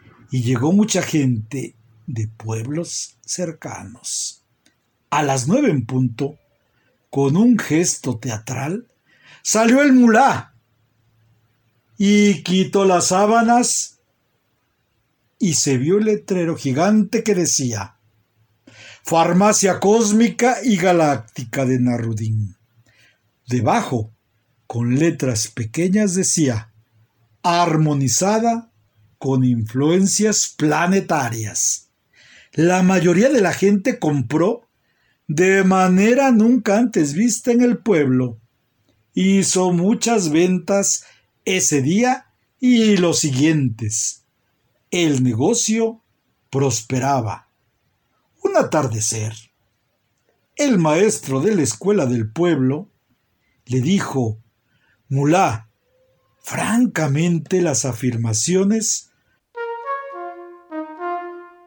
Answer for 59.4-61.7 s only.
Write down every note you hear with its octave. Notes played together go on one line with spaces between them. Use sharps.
A#4
C#5
F4
D#4
F4